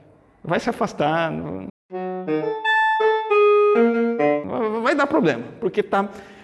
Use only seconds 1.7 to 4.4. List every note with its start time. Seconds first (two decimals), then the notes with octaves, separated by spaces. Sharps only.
1.93 F#3
2.27 D#3
2.43 A4
2.65 A5
3.00 A4
3.30 G#4
3.75 A#3
3.93 A#3
4.19 D3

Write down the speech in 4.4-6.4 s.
vai dar problema, porque está